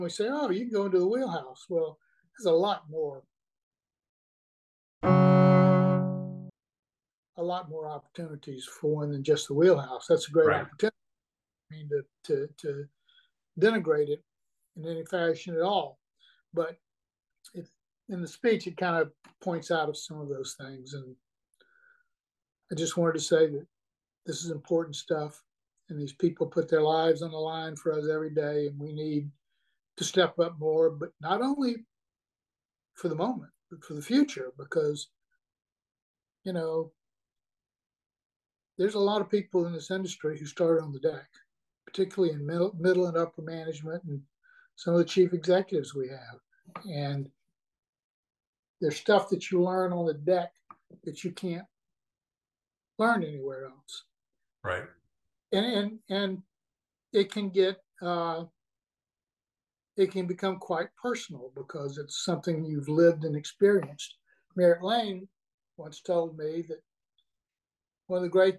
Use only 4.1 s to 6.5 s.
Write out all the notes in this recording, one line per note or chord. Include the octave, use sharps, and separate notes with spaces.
C#3 F#3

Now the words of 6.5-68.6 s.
a lot more opportunities for one than just the wheelhouse. That's a great right. opportunity. I mean to, to to denigrate it in any fashion at all. But if in the speech it kind of points out of some of those things. And I just wanted to say that this is important stuff. And these people put their lives on the line for us every day, and we need to step up more, but not only for the moment, but for the future because you know there's a lot of people in this industry who started on the deck, particularly in middle, middle and upper management and some of the chief executives we have. And there's stuff that you learn on the deck that you can't learn anywhere else. Right. And and and it can get uh, it can become quite personal because it's something you've lived and experienced. Merritt Lane once told me that one of the great